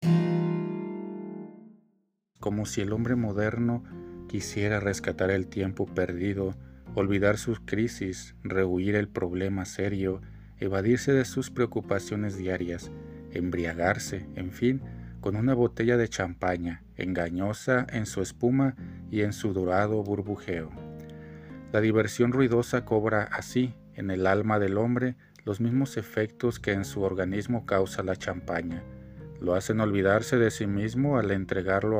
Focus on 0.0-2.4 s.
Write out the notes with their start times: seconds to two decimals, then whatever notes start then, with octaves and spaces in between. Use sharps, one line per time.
0.02 E3 G3 A3 D#4 F4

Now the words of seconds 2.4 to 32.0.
como si el hombre moderno quisiera rescatar el tiempo perdido, olvidar sus crisis, rehuir el problema serio, evadirse de sus preocupaciones diarias, embriagarse, en fin, con una botella de champaña, engañosa en su espuma y en su dorado burbujeo. La diversión ruidosa cobra así, en el alma del hombre, los mismos efectos que en su organismo causa la champaña. Lo hacen olvidarse de sí mismo al entregarlo